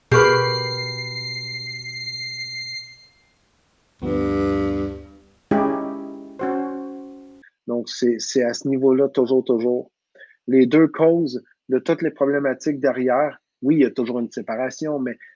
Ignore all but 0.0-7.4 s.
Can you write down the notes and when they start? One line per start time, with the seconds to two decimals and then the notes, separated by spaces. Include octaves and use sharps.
0.12 B2 G4 G#4 A#4 B4 C#6 C7
4.02 D2 G2 F3 B3
5.51 G#3 C#4 D#4 E4 G4 G#4
6.39 C#4 F#4 C5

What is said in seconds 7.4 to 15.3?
Donc, c'est à ce niveau-là, toujours, toujours. Les deux causes de toutes les problématiques derrière, oui, il y a toujours une séparation, mais